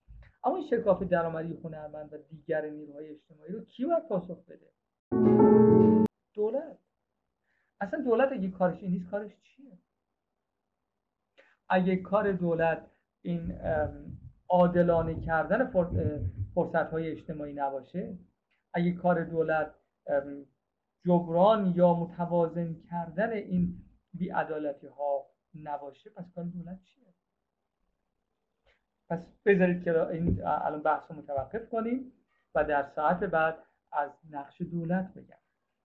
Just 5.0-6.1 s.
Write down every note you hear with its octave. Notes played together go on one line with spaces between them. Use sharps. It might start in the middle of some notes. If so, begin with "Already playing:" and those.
B2 A3 F#4
F#4
G#3 G#4
B2 A3 A4
G#2 F#3 A3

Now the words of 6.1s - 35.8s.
دولت. اصلا دولت اگه کارش این نیست کارش چیه؟ اگه کار دولت این عادلانه کردن فرصت های اجتماعی نباشه اگه کار دولت جبران یا متوازن کردن این بیعدالتی ها نباشه پس کار دولت چیه؟ پس بذارید که این الان بحث رو متوقف کنیم و در ساعت بعد از نقش دولت بگم.